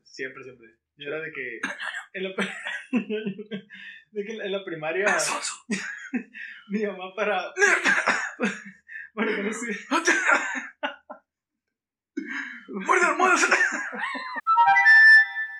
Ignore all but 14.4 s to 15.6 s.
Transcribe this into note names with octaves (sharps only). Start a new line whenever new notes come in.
E6
A#5
G5
B6
A6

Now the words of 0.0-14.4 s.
pues, siempre, siempre. Yo era de que. En la, de que en la primaria. mi mamá para. Bueno, que no sé. ¡Muerde, muerde!